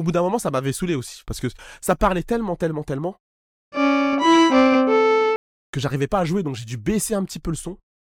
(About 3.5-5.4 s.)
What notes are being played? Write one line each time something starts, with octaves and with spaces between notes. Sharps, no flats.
C#4 D5
E4 B5
C4 D5
A4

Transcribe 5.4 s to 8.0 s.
que j'arrivais pas à jouer, donc j'ai dû baisser un petit peu le son